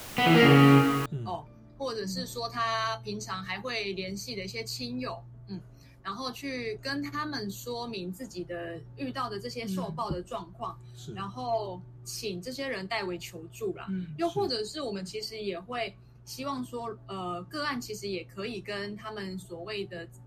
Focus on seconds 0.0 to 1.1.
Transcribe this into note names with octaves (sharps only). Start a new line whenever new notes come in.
B3
E3
A#3
C#3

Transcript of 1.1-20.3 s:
哦，或者是说他平常还会联系的一些亲友，嗯，然后去跟他们说明自己的遇到的这些受暴的状况，是，然后。请这些人代为求助啦，嗯，又或者是我们其实也会希望说，呃，个案其实也可以跟他们所谓的